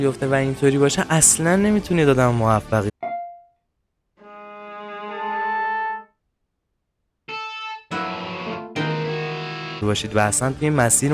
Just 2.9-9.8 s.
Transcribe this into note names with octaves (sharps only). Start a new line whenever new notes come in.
F5
G#3
A4
A4
F2 F#3 E4 B4 F#5
A3 F4
D#3 E3 G#3 C4 F4 B4 G5 A#5
E4 F#4